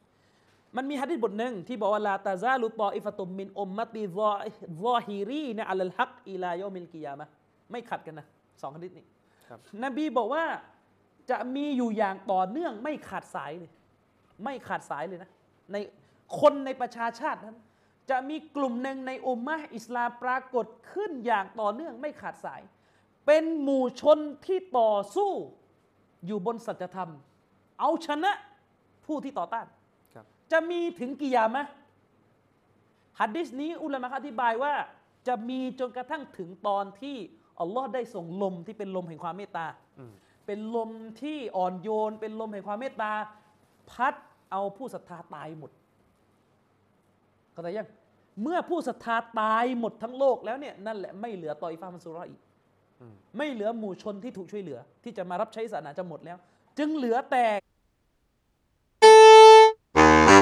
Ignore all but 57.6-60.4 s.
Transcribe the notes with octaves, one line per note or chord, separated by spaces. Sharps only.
A4
D#2
G2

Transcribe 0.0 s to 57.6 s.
มันมีฮะดิษบทหนึ่งที่บอกว่าลาตาซาลุตออิฟะตุมมินอุมมติซอซอฮิรีนะอัลลฮักอิลายอมิลกิยามะห์ไม่ขัดกันนะสองฮะดิษนี้ครับนบีบอกว่าจะมีอยู่อย่างต่อเนื่องไม่ขาดสายเลยไม่ขาดสายเลยนะในคนในประชาชาตินั้นจะมีกลุ่มหนึ่งในอุมมะห์อิสลามปรากฏขึ้นอย่างต่อเนื่องไม่ขาดสายเป็นหมู่ชนที่ต่อสู้อยู่บนสัจธรรมเอาชนะผู้ที่ต่อต้านครับจะมีถึงกิยามะห์ฮัดดิสนี้อุลามะอธิบายว่าจะมีจนกระทั่งถึงตอนที่อัลลอฮ์ได้ส่งลมที่เป็นลมแห่งความเมตตาอืมเป็นลมที่อ่อนโยน เป็นลมแห่งความเมตตาพัดเอาผู้ศรัทธาตายหมดเข้าใจยังเมื่อผู้ศรัทธาตายหมดทั้งโลกแล้วเนี่ยนั่นแหละไม่เหลือตออิฟามันซุรออีกอืมไม่เหลือหมู่ชนที่ถูกช่วยเหลือ ที่จะมารับใช้ศาสนาจะหมดแล้วจึงเหลือแต่